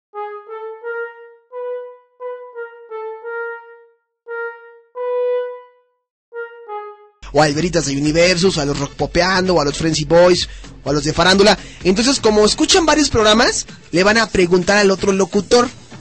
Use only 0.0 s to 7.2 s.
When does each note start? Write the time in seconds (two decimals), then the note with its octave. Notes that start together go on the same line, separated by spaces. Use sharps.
0.15 G#4
0.48 A4
0.83 A#4
1.53 B4
2.21 B4
2.55 A#4
2.90 A4
3.24 A#4
4.28 A#4
4.97 B4
6.34 A#4
6.68 G#4